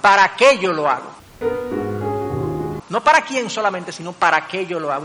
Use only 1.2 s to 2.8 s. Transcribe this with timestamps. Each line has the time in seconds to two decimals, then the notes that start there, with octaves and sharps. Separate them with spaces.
1.41 B3 A#4
1.71 G#2 F#4
2.01 C#4 G#4
2.21 F#4
2.30 D#2
2.40 F4
2.59 G#3 F#4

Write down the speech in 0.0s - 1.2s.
¿Para qué yo lo hago?